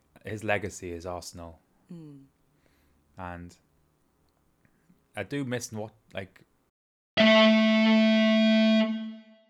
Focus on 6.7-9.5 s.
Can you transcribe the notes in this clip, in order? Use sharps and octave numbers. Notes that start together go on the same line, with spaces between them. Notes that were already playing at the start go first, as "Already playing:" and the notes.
A3 E5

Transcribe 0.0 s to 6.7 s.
his legacy is Arsenal, Mm. and I do miss what like